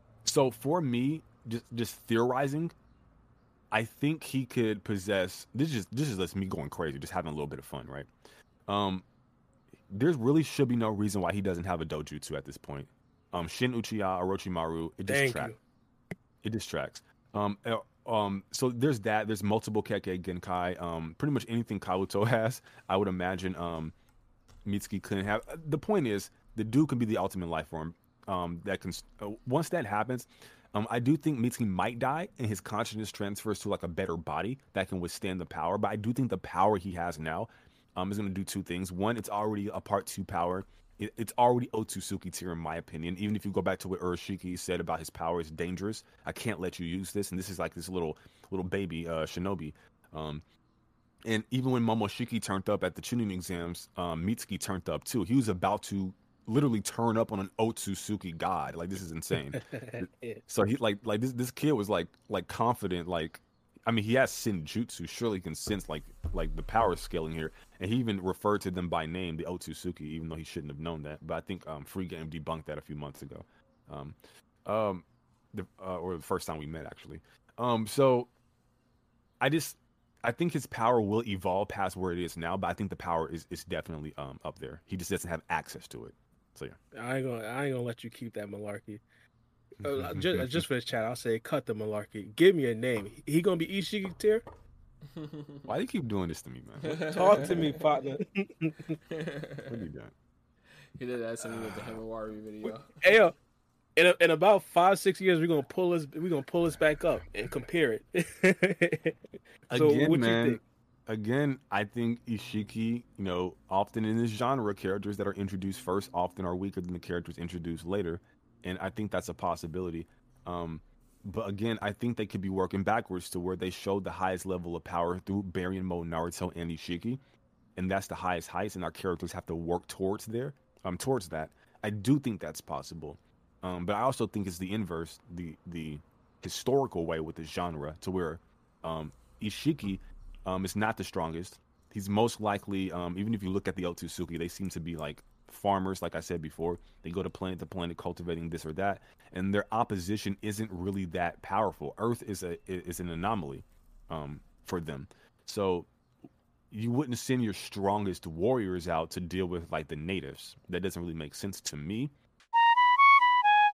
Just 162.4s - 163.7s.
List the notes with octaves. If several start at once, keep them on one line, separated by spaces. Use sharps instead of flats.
A#5
B5
C#6
B5
G#5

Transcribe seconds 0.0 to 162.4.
so for me, just just theorizing, I think he could possess. This is this is just me going crazy, just having a little bit of fun, right? Um, there really should be no reason why he doesn't have a dojutsu at this point. Um, Shin Uchiha, Orochimaru, it distracts. It distracts. Um, uh, um, so there's that. There's multiple Kekkei Genkai. Um, pretty much anything Kabuto has, I would imagine. Um, Mitsuki couldn't have. Uh, the point is, the dude can be the ultimate life form. Um, that can uh, once that happens, um, I do think Mitsuki might die and his consciousness transfers to like a better body that can withstand the power. But I do think the power he has now um, is going to do two things. One, it's already a part two power it, it's already Otsutsuki tier in my opinion. Even if you go back to what Urashiki said about his power is dangerous, I can't let you use this. And this is like this little little baby uh, shinobi. Um, and even when Momoshiki turned up at the Chunin exams, um, Mitsuki turned up too. He was about to literally turn up on an Otsutsuki god. Like this is insane. so he like like this this kid was like like confident like I mean, he has Senjutsu. Surely can sense like like the power scaling here, and he even referred to them by name, the Otsutsuki, even though he shouldn't have known that. But I think um, Free Game debunked that a few months ago, um, um, the, uh, or the first time we met actually. Um, so I just I think his power will evolve past where it is now, but I think the power is is definitely um up there. He just doesn't have access to it. So yeah, I ain't gonna I ain't gonna let you keep that malarkey. Uh, just, just for the chat, I'll say cut the malarkey. Give me a name. He gonna be Isshiki tier? Why do you keep doing this to me, man? Talk to me, partner. what are you doing? He did that to me with the Himawari video. Hey, yo, in, a, in about five six years, we're gonna pull us. We're gonna pull us back up and compare it. so, Again, man. Again, I think Isshiki, you know, often in this genre, characters that are introduced first often are weaker than the characters introduced later and I think that's a possibility. Um, but again, I think they could be working backwards to where they showed the highest level of power through Baryon Mode, Naruto, and Isshiki, and that's the highest heights, and our characters have to work towards there, um, towards that. I do think that's possible, um, but I also think it's the inverse, the the historical way with the genre, to where um, Isshiki um, is not the strongest. He's most likely, um, even if you look at the Otsutsuki, they seem to be like farmers, like I said before, they go to planet to planet cultivating this or that, and their opposition isn't really that powerful. Earth is a is an anomaly um, for them, so you wouldn't send your strongest warriors out to deal with like the natives. That doesn't really make sense to me.